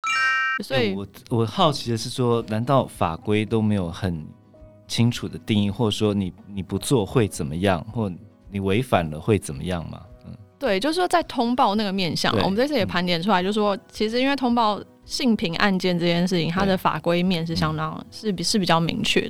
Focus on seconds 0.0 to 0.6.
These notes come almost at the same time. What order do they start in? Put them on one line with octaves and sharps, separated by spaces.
E6 D7 F7 A#6 G6